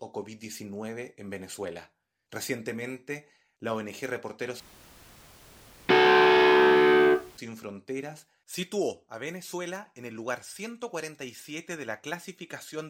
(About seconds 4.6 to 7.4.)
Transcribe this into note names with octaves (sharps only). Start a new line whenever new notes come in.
F#4 A4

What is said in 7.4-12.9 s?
Sin Fronteras situó a Venezuela en el lugar 147 de la clasificación